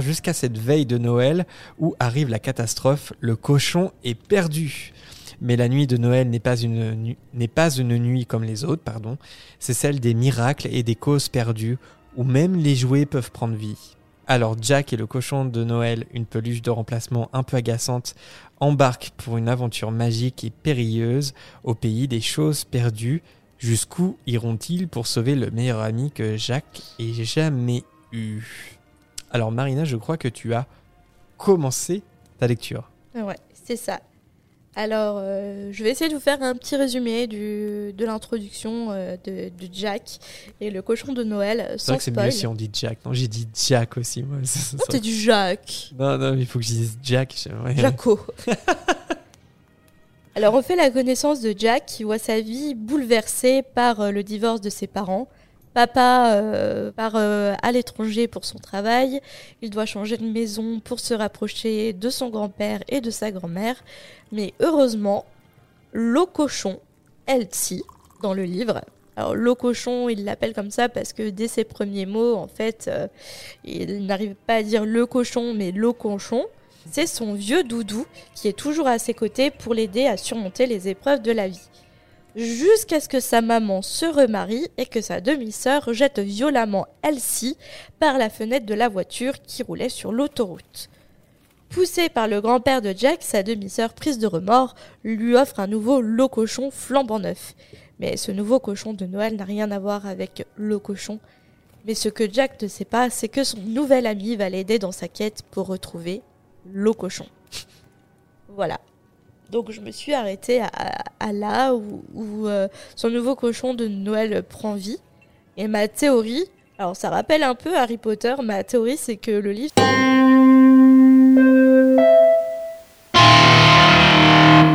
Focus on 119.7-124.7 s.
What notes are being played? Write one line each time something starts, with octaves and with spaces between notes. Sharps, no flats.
C4
C5
E5
D#3 F4